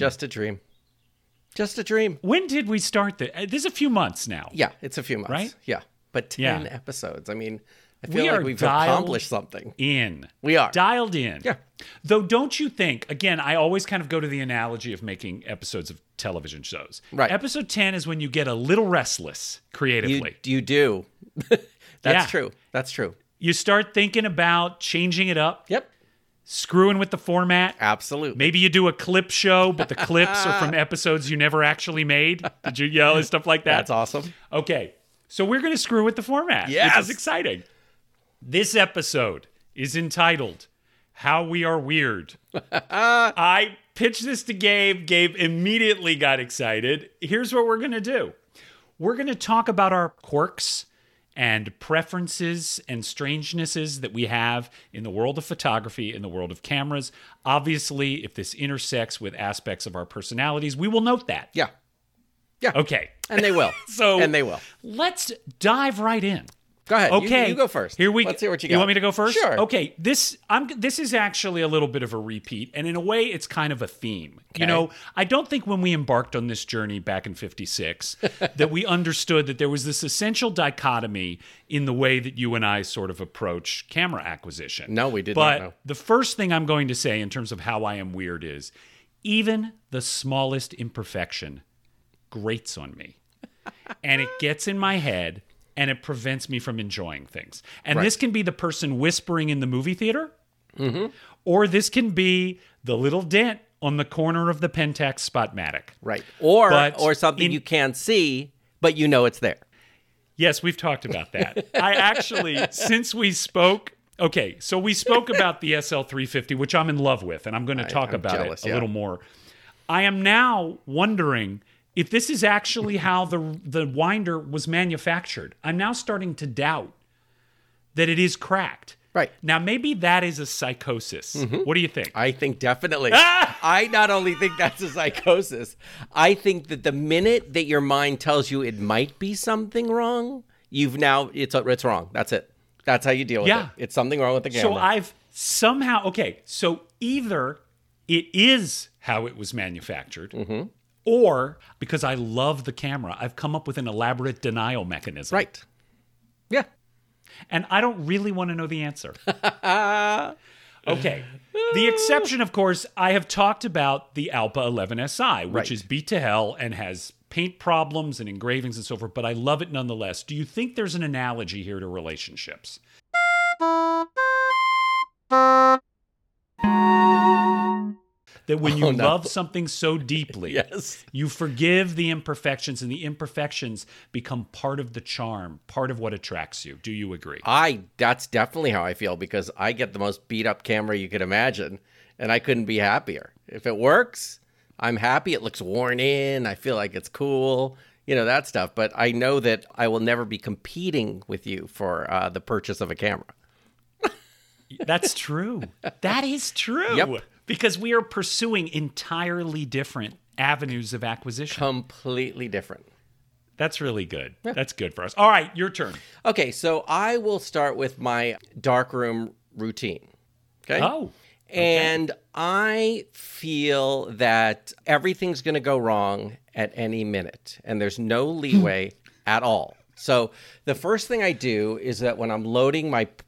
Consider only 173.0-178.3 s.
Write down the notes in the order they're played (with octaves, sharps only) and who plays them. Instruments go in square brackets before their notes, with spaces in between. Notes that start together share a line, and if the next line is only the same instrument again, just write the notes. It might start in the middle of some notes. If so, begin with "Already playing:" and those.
[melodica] F5
E4
C5
C6
C4
[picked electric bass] G#3 [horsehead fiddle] F#4 A#5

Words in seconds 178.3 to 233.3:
That when you Oh, no. love something so deeply, Yes. you forgive the imperfections, and the imperfections become part of the charm, part of what attracts you. Do you agree? I that's definitely how I feel because I get the most beat up camera you could imagine and I couldn't be happier. If it works, I'm happy. It looks worn in. I feel like it's cool. You know that stuff, but I know that I will never be competing with you for uh, the purchase of a camera. That's true. That is true. Yep. Because we are pursuing entirely different avenues of acquisition. Completely different. That's really good. That's good for us. All right, your turn. Okay, so I will start with my darkroom routine. Okay. Oh. And I feel that everything's going to go wrong at any minute, and there's no leeway at all. So the first thing I do is that when I'm loading my